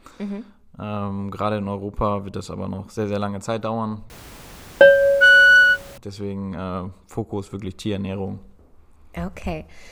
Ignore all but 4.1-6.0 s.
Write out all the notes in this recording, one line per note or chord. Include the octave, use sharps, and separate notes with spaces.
C#5
F#6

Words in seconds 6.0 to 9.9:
Deswegen äh, Fokus wirklich Tierernährung. Okay.